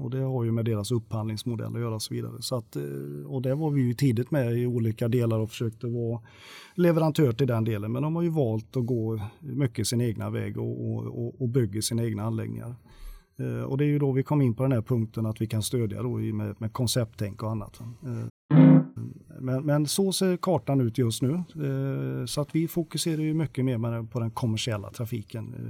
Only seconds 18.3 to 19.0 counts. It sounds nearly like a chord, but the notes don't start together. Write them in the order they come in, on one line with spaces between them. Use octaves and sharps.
D3 D#3 C4 F#3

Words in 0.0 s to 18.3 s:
Och det har ju med deras upphandlingsmodell att göra och så vidare. Så att, eh, och där var vi ju tidigt med i olika delar och försökte vara leverantör till den delen. Men de har ju valt att gå mycket sin egna väg och, och, och, och bygger sina egna anläggningar. Eh, Och det är ju då vi kom in på den här punkten att vi kan stödja då med, med koncepttänk och annat. Eh,